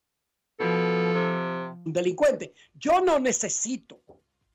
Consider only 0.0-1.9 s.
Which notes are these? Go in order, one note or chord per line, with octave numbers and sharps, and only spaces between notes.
B2 F3 A4
C3